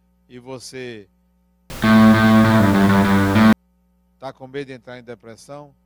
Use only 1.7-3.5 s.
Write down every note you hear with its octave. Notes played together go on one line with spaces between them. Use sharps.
A2
A2
A2
G2
G2
G2
G2
A2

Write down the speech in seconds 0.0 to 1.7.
e você